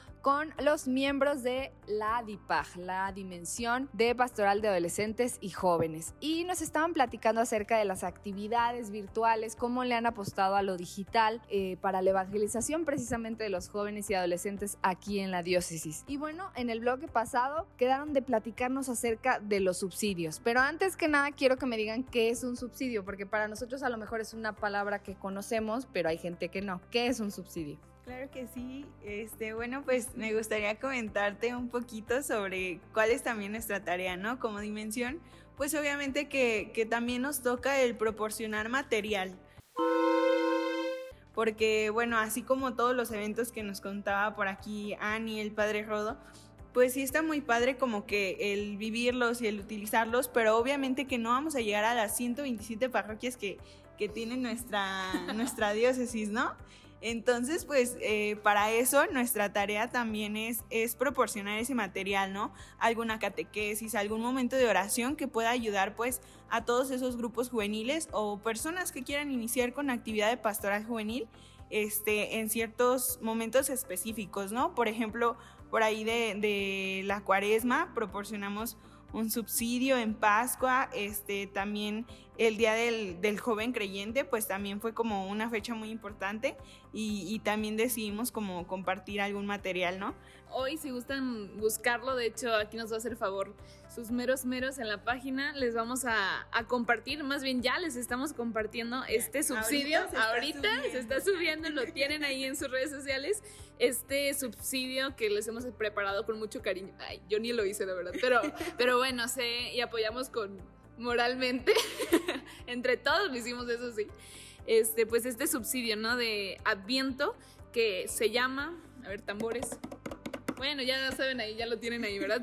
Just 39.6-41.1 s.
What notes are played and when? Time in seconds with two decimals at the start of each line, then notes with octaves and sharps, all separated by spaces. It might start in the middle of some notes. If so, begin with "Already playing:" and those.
39.76 E4 B4 C5 A#5 C6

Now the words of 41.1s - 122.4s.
Porque, bueno, así como todos los eventos que nos contaba por aquí Ani, el padre Rodo, pues sí está muy padre como que el vivirlos y el utilizarlos, pero obviamente que no vamos a llegar a las 127 parroquias que, que tiene nuestra, nuestra diócesis, ¿no? Entonces, pues eh, para eso nuestra tarea también es, es proporcionar ese material, ¿no? Alguna catequesis, algún momento de oración que pueda ayudar pues a todos esos grupos juveniles o personas que quieran iniciar con actividad de pastoral juvenil este, en ciertos momentos específicos, ¿no? Por ejemplo, por ahí de, de la cuaresma proporcionamos un subsidio en Pascua, este, también el Día del, del, Joven Creyente, pues también fue como una fecha muy importante y, también decidimos como compartir algún material, ¿no? Hoy si gustan buscarlo, de hecho aquí nos va a hacer favor sus meros meros en la página, les vamos a, a compartir, más bien ya les estamos compartiendo este subsidio, ahorita, se, está subiendo, lo tienen ahí en sus redes sociales, este subsidio que les hemos preparado con mucho cariño, ay, yo ni lo hice la verdad, pero, pero bueno, sé y apoyamos con moralmente. Entre todos lo hicimos eso sí. Este, pues este subsidio, ¿no? De Adviento que se llama, a ver, tambores. Bueno, ya saben ahí, ya lo tienen ahí, ¿verdad?